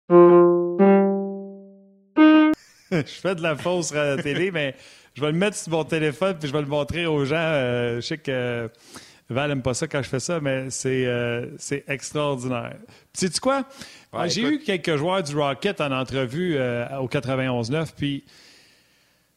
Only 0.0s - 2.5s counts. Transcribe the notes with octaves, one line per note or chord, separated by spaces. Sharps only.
F3
G3
D#4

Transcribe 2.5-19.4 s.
je fais de la fausse télé, mais je vais le mettre sur mon téléphone puis je vais le montrer aux gens. Euh, je sais que Val n'aime pas ça quand je fais ça, mais c'est euh, extraordinaire. Puis, sais-tu quoi? J'ai eu quelques joueurs du Rocket en entrevue au 91-9, puis